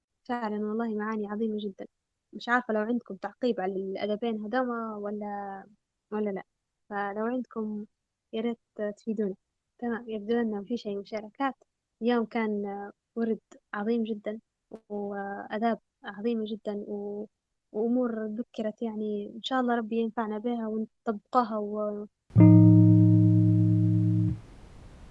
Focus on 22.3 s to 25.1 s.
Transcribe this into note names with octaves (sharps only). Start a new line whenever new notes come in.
A2 F3 D#4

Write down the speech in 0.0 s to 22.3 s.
فعلا والله معاني عظيمة جدا. مش عارفة لو عندكم تعقيب على الأدبين هذوما ولا ولا لا. فلو عندكم يا ريت تفيدونا. تمام يبدو أن ما فيش أي مشاركات. اليوم كان ورد عظيم جدا وآداب عظيمة جدا و... وأمور ذكرت يعني إن شاء الله ربي ينفعنا بها ونطبقها و...